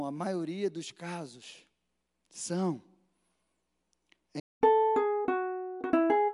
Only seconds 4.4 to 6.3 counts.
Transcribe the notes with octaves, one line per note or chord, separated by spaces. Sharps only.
A4
G#4
F#4
F#4
E4
G#4